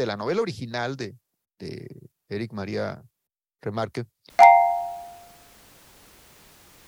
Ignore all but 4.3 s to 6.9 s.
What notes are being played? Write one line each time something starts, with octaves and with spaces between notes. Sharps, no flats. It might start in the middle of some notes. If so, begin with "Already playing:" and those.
F5 G5 A#5 C7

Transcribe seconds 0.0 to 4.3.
la novela original de, de Eric María Remarque